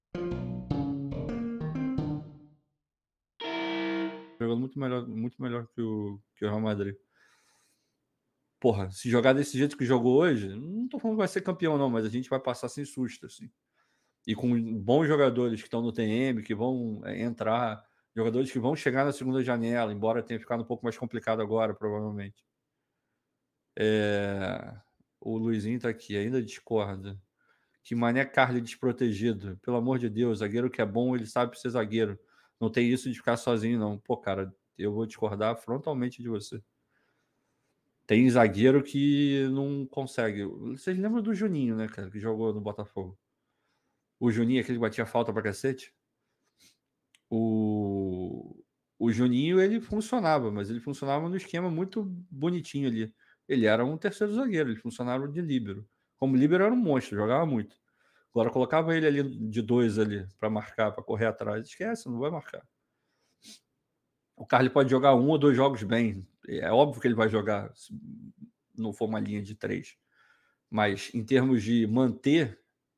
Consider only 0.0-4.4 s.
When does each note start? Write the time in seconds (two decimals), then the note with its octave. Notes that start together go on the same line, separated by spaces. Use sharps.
0.15 F3
0.31 B1
0.70 C#3
1.11 E1
1.29 A#3
1.61 D#3
1.75 C4
1.98 D3
3.41 E4 A#4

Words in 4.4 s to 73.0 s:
jogando muito melhor, muito melhor que o, que o Real Madrid. Porra, se jogar desse jeito que jogou hoje, não tô falando que vai ser campeão, não, mas a gente vai passar sem susto, assim. E com bons jogadores que estão no TM, que vão é, entrar, jogadores que vão chegar na segunda janela, embora tenha ficado um pouco mais complicado agora, provavelmente. É... O Luizinho tá aqui, ainda discorda. Que Mané Carly desprotegido. Pelo amor de Deus, zagueiro que é bom, ele sabe ser zagueiro. Não tem isso de ficar sozinho, não. Pô, cara, eu vou discordar frontalmente de você. Tem zagueiro que não consegue. Vocês lembram do Juninho, né, cara, que jogou no Botafogo? O Juninho, aquele que batia falta pra cacete? O, o Juninho, ele funcionava, mas ele funcionava no esquema muito bonitinho ali. Ele era um terceiro zagueiro, ele funcionava de líbero. Como líbero era um monstro, jogava muito. Agora colocava ele ali de dois ali para marcar, para correr atrás, esquece, não vai marcar. O Carly pode jogar um ou dois jogos bem. É óbvio que ele vai jogar se não for uma linha de três. Mas em termos de manter,